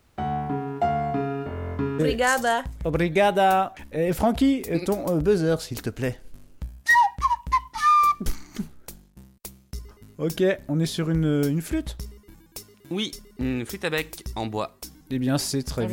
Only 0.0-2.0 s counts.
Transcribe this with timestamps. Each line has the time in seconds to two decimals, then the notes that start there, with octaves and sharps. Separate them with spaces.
0.18 D2 F#5
0.49 C#3
0.82 D2 F5
1.14 C#3
1.46 F1
1.79 C#3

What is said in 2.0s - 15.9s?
obrigada. Obrigada. Et Francky, euh, ton euh, buzzer s'il te plaît. ok, on est sur une, une flûte? Oui, une flûte à bec en bois. Eh bien, c'est très On bien.